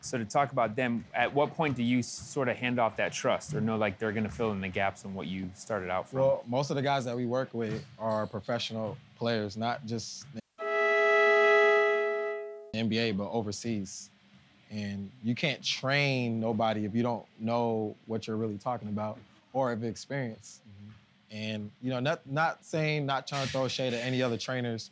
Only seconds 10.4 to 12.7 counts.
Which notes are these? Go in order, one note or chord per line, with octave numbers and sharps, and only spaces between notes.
G#4 E5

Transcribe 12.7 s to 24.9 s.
NBA, but overseas. And you can't train nobody if you don't know what you're really talking about or have experience. And you know, not not saying, not trying to throw shade at any other trainers,